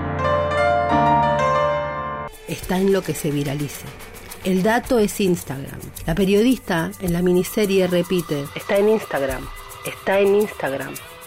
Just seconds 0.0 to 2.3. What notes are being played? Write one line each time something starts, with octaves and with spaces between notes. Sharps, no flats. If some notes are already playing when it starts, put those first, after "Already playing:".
Already playing: F1 F2 D3 A#3 D4
C5
D5
D5
F5
D2 D3 A#3 D4 A#5
A#5
D5
C5
D5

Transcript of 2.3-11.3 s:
está en lo que se viralice. El dato es Instagram. La periodista en la miniserie repite, Está en Instagram, está en Instagram.